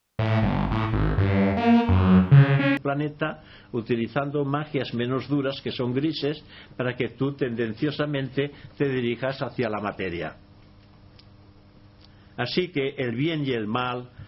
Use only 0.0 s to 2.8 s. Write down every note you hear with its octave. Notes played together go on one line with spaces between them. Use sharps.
A2
G1
A2
G#1
G2
A#3
F#2
C#3
C#4